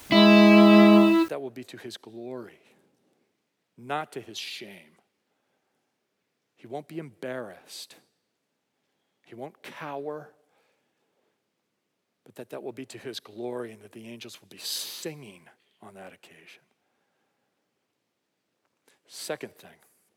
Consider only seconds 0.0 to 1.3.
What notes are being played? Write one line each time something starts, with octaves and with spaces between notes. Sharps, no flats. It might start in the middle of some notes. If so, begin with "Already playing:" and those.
G#3 E4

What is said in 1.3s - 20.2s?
that will be to his glory, not to his shame. He won't be embarrassed. He won't cower but that that will be to his glory and that the angels will be singing on that occasion. Second thing,